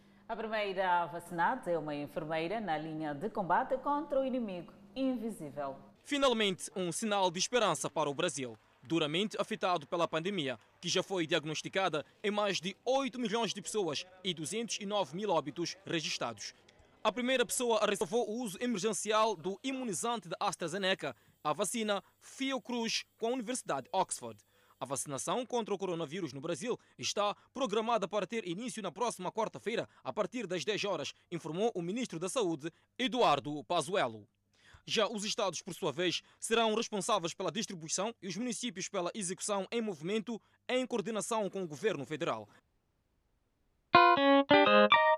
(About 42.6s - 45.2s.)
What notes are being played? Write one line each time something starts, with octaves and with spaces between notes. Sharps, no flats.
F4 B4
C#4
D4 G4
G#3 C5 D#6
D#5 A#5 D6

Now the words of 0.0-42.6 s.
A primeira vacinada é uma enfermeira na linha de combate contra o inimigo invisível. Finalmente, um sinal de esperança para o Brasil, duramente afetado pela pandemia, que já foi diagnosticada em mais de 8 milhões de pessoas e 209 mil óbitos registrados. A primeira pessoa resolveu o uso emergencial do imunizante da AstraZeneca a vacina Fiocruz com a Universidade de Oxford. A vacinação contra o coronavírus no Brasil está programada para ter início na próxima quarta-feira, a partir das 10 horas, informou o ministro da Saúde, Eduardo Pazuello. Já os estados, por sua vez, serão responsáveis pela distribuição e os municípios pela execução em movimento em coordenação com o governo federal.